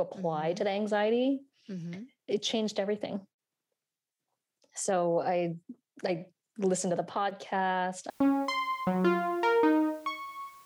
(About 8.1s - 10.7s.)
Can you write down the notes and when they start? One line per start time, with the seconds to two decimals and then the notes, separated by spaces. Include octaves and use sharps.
8.20 C#4
8.48 C6
8.87 F#3
9.04 F4
9.43 A#4
9.63 D#4
10.06 C#6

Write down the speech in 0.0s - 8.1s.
apply mm-hmm. to the anxiety. Mm-hmm. It changed everything. So I I listened to the podcast,